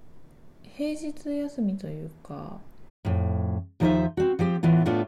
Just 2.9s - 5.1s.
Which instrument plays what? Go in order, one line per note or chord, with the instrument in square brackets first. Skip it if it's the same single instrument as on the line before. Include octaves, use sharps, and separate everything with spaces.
[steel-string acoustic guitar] F2 A2
D#2 F3 D#4 A4 C5 E5
C4 F#4
F3 C4 G4
A2 E3 B3 F4
A2 A3 B3 D4 F4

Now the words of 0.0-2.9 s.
平日休みというか